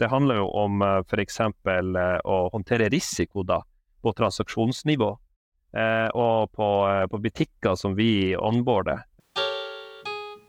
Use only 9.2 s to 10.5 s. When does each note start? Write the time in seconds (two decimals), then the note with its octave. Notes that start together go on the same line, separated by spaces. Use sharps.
9.36 G4 A4 A#4 C#5
10.06 G#4